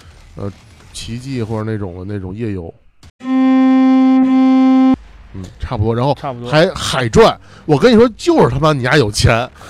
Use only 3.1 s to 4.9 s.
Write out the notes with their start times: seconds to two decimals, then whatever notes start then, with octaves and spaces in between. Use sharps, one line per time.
3.25 C4
4.26 C4